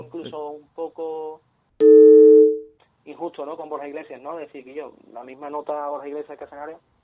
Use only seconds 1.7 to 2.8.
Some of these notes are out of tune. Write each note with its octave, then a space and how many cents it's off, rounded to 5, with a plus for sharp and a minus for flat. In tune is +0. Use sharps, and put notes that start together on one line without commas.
D#4 +0 A4 +5